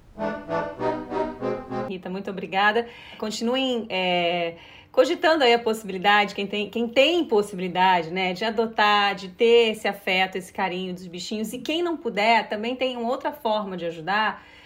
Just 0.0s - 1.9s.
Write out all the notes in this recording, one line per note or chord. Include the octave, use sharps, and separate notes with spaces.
G#2 E3 A3 D4
G#2 E3 A3 D4
B2 G3 B3 D#4
B2 G3 B3 D#4
B2 G#3 C4
B2 G#3 C4